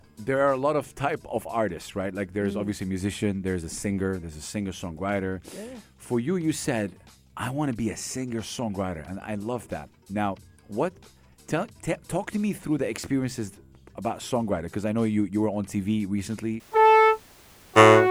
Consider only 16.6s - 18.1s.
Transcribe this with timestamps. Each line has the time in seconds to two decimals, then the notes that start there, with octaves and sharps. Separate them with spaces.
16.75 A4
17.76 A2 F#4